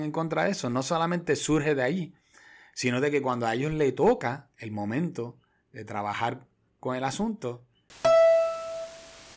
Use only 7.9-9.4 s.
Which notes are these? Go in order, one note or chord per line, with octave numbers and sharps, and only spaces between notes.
E5